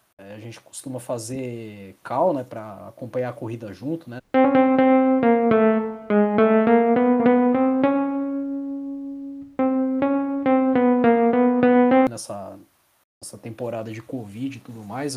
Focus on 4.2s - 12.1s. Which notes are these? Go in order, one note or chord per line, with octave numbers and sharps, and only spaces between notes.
C4
C#4
C4
C4
A#3
A3
G#3
A3
A#3
B3
A#3
B3
C4
C#4
C4
C#4
C4
B3
A#3
B3
B3
C4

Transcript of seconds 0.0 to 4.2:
é, a gente costuma fazer call, né, para acompanhar a corrida junto, né?